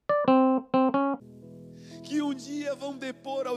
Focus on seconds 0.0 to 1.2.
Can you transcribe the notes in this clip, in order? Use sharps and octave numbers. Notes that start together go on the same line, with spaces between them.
D5
C4
C4
C#4